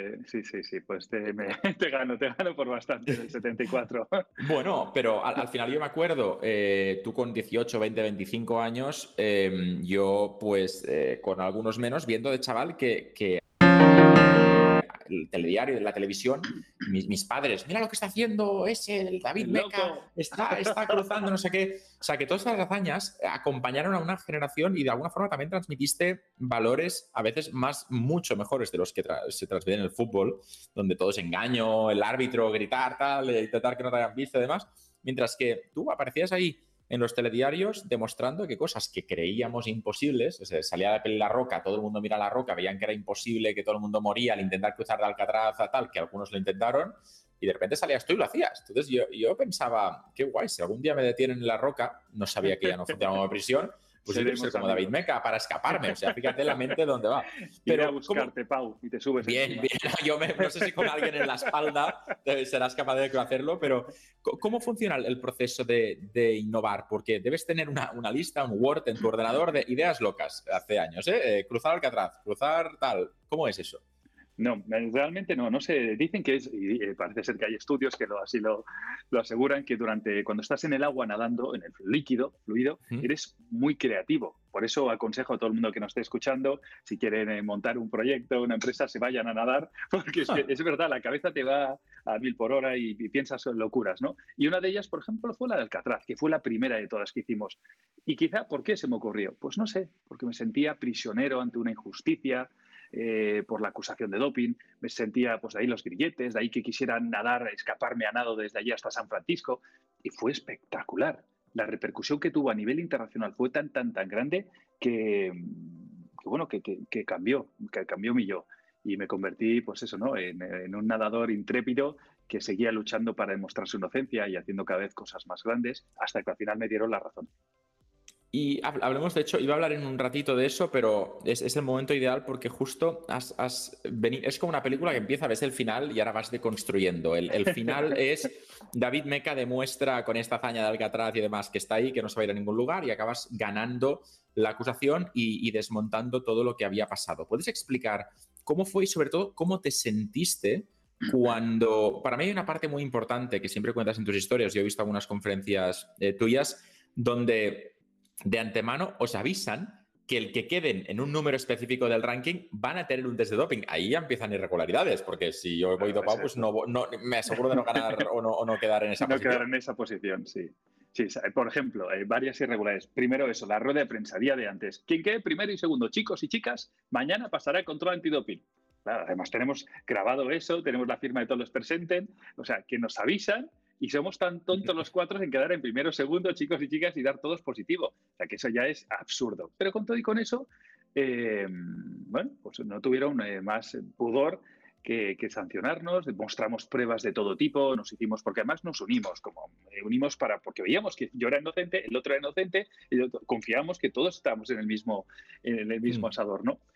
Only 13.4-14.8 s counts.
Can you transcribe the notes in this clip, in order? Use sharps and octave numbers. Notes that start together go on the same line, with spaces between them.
F3 C#4
D#3 C#4
D#3 F4
F3 C#4
A#3
A#3